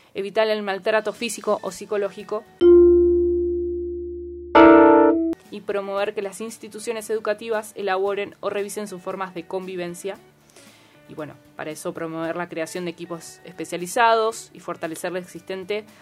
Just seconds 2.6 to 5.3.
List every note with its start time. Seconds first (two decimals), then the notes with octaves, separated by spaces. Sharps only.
2.61 D2 F4
4.55 D4 E4 A4 A#4 E5